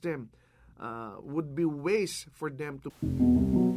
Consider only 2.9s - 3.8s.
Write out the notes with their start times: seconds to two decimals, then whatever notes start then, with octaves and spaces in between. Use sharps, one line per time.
3.02 F1
3.20 E2 B2
3.36 C2
3.53 B2 F#3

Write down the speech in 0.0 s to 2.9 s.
them uh, would be ways for them to